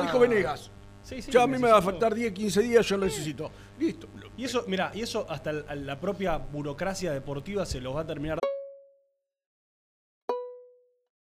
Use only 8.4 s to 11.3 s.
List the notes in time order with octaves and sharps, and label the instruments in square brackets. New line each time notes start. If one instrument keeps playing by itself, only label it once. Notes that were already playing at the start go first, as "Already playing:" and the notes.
[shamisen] C#5
B4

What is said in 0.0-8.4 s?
dijo Venegas, Sí, sí, yo a mí me va a faltar 10, 15 días, yo lo necesito. Listo. Y eso, mira, y eso hasta la propia burocracia deportiva se los va a terminar